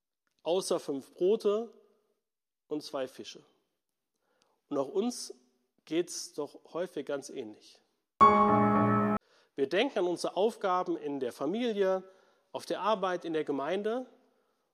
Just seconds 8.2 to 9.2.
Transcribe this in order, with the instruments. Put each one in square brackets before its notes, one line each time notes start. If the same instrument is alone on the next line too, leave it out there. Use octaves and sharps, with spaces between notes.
[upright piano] G#3 [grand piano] C#6
[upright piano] A#1
A#1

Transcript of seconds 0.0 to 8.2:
außer fünf Brote und zwei Fische. Und auch uns geht es doch häufig ganz ähnlich.